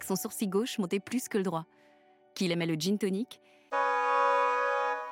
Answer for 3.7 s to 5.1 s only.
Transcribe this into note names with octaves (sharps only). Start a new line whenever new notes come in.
C#4 B4 C#5 D#5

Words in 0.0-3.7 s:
que son sourcil gauche montait plus que le droit, qu'il aimait le gin tonic,